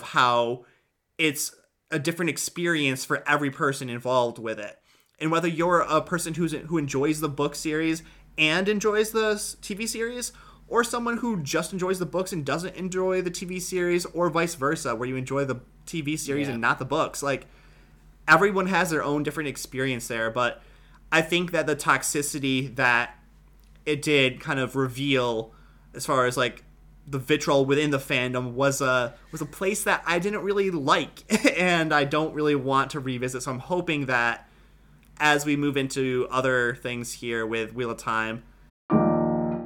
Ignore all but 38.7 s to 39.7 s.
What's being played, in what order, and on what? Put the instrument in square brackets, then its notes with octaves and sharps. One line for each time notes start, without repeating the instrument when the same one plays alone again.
[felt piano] A#1 D#2 D#4 D6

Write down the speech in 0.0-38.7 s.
how it's a different experience for every person involved with it. And whether you're a person who's who enjoys the book series and enjoys the TV series, or someone who just enjoys the books and doesn't enjoy the TV series, or vice versa, where you enjoy the TV series Yeah. and not the books, like everyone has their own different experience there. But I think that the toxicity that it did kind of reveal as far as like the vitriol within the fandom was a was a place that I didn't really like and I don't really want to revisit. So I'm hoping that as we move into other things here with Wheel of Time